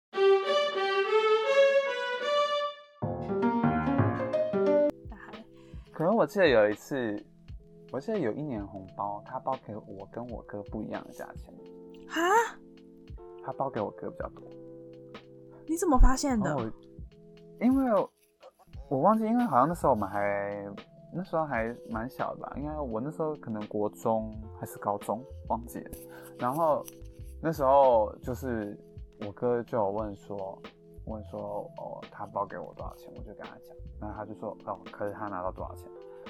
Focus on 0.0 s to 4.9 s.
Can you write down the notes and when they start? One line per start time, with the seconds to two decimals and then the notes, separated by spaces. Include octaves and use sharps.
0.13 G4
0.46 D5
0.74 G4
1.07 A4
1.47 C#5
1.87 B4
2.23 D5
3.02 D#1
3.29 G3
3.42 A#3
3.63 D#2
3.86 C#4
3.98 A#1
4.19 C5
4.33 D#5
4.53 G3
4.66 D4